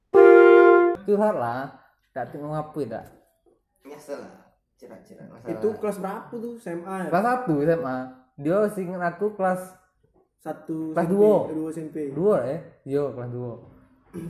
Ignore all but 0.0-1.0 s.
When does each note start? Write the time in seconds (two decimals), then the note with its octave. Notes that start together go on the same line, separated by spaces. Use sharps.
0.15 F4 G4 A#4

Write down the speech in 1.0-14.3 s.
Curhat lah. Tak tengok apa dah. Biasa lah Cerah-cerah itu kelas berapa tuh? SMA ya? Kelas 1 SMA. Dia singkat aku kelas Satu Kelas SMP, dua. Dua SMP. 2 ya. Yo, kelas 2.